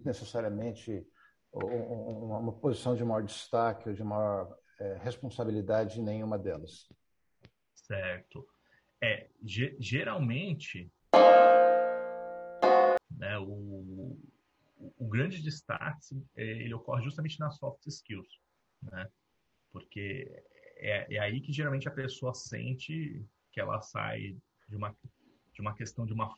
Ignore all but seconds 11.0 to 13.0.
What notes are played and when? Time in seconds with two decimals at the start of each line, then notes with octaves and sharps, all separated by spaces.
11.14 F3 A#3 D#4
12.62 F3 G#3 B3 F#4